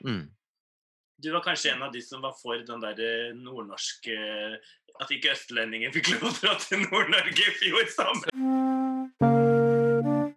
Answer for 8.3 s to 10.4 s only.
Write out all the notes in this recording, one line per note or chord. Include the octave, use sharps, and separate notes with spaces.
C4
C#3 A#3 A#4 F5
D4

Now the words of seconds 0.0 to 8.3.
Mm. Du var kanskje en av de som var for den der eh, nordnorske At ikke østlendingen fikk lov til å dra til Nord-Norge i fjor sommer.